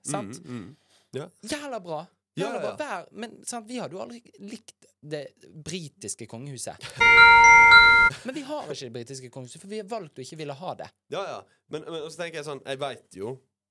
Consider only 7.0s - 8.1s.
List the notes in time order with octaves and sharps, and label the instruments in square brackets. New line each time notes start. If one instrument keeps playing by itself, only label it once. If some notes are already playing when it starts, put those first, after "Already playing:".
Already playing: [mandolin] A#4 [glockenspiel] C7
[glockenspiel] F6
C7
F6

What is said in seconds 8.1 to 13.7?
Men vi har ikke det britiske kongehuset, for vi har valgt å ikke ville ha det. Ja, ja. Men, men så tenker jeg sånn Jeg veit jo